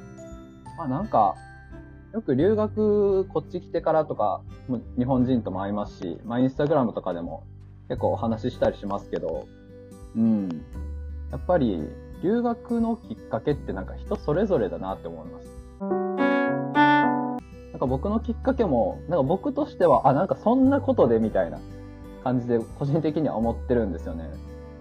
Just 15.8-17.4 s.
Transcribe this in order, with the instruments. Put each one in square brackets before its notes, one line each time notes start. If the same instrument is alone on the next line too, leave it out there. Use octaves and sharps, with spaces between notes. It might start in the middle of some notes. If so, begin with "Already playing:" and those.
Already playing: [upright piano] G3
F#4
[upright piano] B3 [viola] C#4
[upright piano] C#3
[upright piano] C#3 [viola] D4
[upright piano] B3